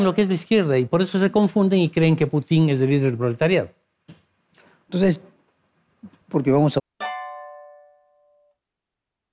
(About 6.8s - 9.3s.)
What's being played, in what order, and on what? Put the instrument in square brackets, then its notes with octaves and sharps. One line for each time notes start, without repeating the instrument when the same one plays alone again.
[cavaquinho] D5 F#5 A5 C6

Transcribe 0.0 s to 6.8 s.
lo que es la izquierda y por eso se confunden y creen que Putin es el líder del proletariado. Entonces, porque vamos a